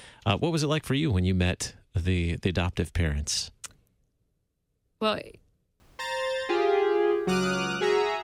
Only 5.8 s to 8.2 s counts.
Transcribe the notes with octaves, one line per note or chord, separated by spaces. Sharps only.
C5 A#5 A6
F4 G4 G#4
C#2 F#3 D6 D#6 F6 F#6
F#4 G#4 E5 A#5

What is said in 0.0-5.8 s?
Uh, what was it like for you when you met the the adoptive parents? Well,